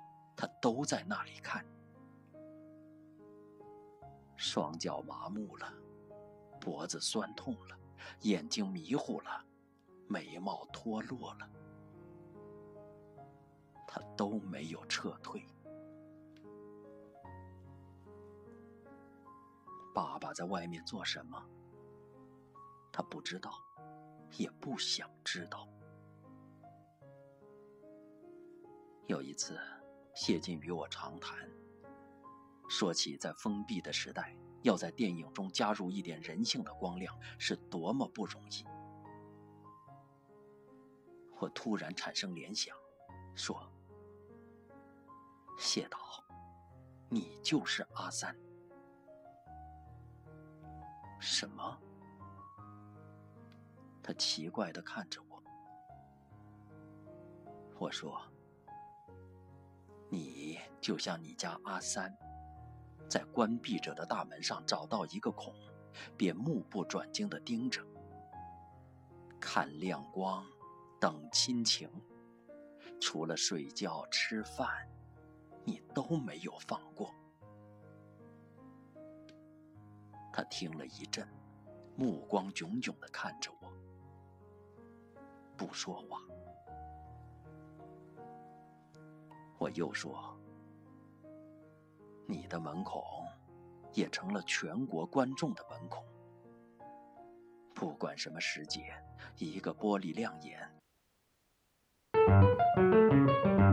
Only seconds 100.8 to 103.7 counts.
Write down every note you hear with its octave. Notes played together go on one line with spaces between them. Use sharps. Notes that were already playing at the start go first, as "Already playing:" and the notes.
A4
G2
B4
F5
F#3
A3
C#3
C#5
G3
G2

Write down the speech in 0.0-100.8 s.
他都在那里看。双脚麻木了，脖子酸痛了，眼睛迷糊了，眉毛脱落了，他都没有撤退。爸爸在外面做什么？他不知道，也不想知道。有一次，谢晋与我长谈，说起在封闭的时代，要在电影中加入一点人性的光亮是多么不容易。我突然产生联想，说：“谢导，你就是阿三。”什么？他奇怪的看着我，我说：“你就像你家阿三，在关闭着的大门上找到一个孔，便目不转睛的盯着，看亮光，等亲情，除了睡觉吃饭，你都没有放过。”他听了一阵，目光炯炯的看着我。不说话。我又说：“你的门孔也成了全国观众的门孔。不管什么时节，一个玻璃亮眼，